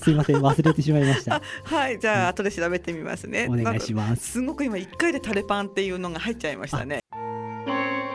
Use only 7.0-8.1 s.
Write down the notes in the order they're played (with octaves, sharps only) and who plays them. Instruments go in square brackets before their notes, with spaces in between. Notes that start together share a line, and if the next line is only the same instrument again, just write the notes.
[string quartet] A2 A#4 [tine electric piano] A5
[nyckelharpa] C4 [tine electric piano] C#4 [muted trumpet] C#5